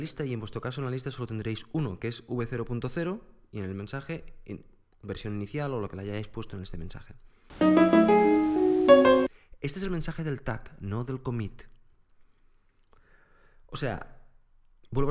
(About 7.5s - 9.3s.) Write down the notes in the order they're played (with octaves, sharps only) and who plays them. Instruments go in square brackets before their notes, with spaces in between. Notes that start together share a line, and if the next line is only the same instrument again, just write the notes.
[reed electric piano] F#3 [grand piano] D#4
[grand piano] E4
[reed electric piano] A3 [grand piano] E4
[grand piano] G#4
[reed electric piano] D#4
F#4
[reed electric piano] C4 [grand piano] C#5
[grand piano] C5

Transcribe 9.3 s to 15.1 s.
Este es el mensaje del tag, no del commit. O sea, vuelvo